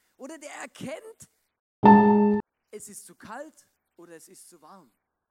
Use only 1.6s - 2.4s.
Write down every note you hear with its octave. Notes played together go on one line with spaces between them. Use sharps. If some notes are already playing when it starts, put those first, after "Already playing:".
G#3 A5